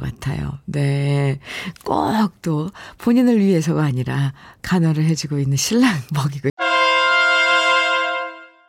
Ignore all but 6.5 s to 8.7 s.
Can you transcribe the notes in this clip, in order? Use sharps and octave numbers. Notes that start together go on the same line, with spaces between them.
E4 C5 F5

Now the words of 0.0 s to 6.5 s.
같아요. 네. 꼭또 본인을 위해서가 아니라 간호를 해주고 있는 신랑 먹이고